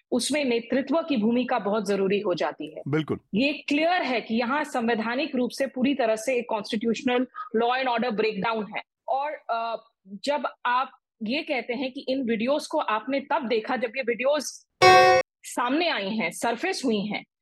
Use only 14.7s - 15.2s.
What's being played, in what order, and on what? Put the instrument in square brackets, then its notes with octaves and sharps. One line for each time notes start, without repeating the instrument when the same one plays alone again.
[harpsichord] F#4 [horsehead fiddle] C5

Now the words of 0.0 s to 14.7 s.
उसमें नेतृत्व की भूमिका बहुत ज़रूरी हो जाती है। बिल्कुल। ये क्लियर है कि यहाँ संवैधानिक रूप से पूरी तरह से एक constitutional law and order breakdown है। और जब आप ये कहते हैं कि इन वीडियोस को आपने तब देखा जब ये वीडियोस